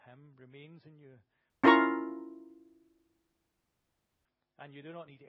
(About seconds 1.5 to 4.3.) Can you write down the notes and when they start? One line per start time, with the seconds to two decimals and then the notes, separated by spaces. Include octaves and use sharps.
1.64 C#4 E4 F4 A#4 A#5 C#6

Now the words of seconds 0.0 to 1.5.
him remains in you,